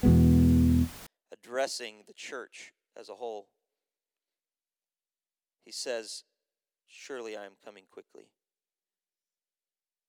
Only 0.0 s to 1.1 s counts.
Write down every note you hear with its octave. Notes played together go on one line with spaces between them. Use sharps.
E2 B2 G#3 B3